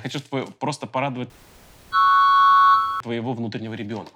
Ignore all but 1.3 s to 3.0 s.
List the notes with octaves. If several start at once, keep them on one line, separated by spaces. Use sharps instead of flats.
C#6 E6 F#6